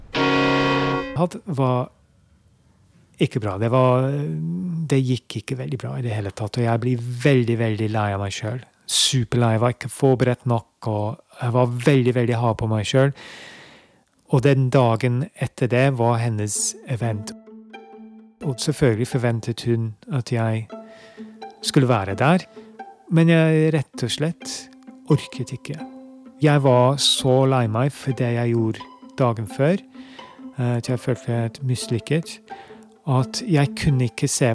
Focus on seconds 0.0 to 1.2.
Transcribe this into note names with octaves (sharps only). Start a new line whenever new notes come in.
C#3 C#4 D#4 F#4 A#4 C5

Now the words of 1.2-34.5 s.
hadde, var ikke bra. Det, var, det gikk ikke veldig bra i det hele tatt. Og jeg blir veldig, veldig lei av meg sjøl. Superlei. Jeg var ikke forberedt nok, og jeg var veldig, veldig hard på meg sjøl. Og den dagen etter det var hennes event. Og selvfølgelig forventet hun at jeg skulle være der. Men jeg rett og slett orket ikke. Jeg var så lei meg for det jeg gjorde dagen før. Eh, at jeg følte jeg mislykket. At jeg kunne ikke se